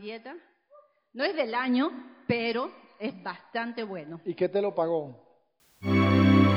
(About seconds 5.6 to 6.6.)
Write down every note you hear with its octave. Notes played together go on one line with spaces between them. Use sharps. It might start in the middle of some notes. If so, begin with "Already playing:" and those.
G2 G3 C4 E4 C#6